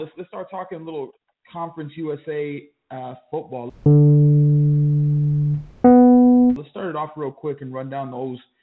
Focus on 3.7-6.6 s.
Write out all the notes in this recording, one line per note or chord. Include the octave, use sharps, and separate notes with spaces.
D3
B3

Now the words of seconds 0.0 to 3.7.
Let's let's start talking a little Conference USA uh football.